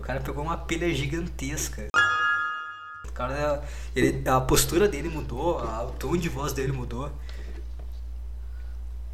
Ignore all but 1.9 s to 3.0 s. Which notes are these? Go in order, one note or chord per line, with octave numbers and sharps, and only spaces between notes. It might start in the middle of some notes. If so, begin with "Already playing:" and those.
D#6 F6 G#6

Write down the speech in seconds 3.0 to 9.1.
O cara, ele, a postura dele mudou, a, o tom de voz dele mudou.